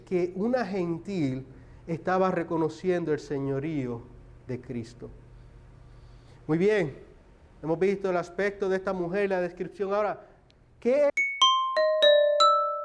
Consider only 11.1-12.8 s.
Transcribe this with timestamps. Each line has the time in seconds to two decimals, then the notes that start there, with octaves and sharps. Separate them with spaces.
11.17 C#7
11.42 C6
11.77 D#5
12.02 D5
12.40 E6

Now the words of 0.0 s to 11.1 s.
que una gentil estaba reconociendo el señorío de Cristo. Muy bien, hemos visto el aspecto de esta mujer, la descripción. Ahora, ¿Qué